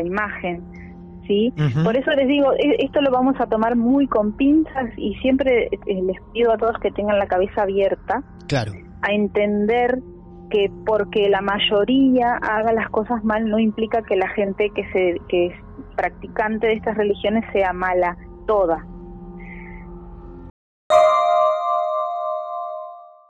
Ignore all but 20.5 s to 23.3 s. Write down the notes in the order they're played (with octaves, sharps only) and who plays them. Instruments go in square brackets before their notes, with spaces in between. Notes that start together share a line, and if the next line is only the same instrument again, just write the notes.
[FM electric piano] D#5 F5 C6 D6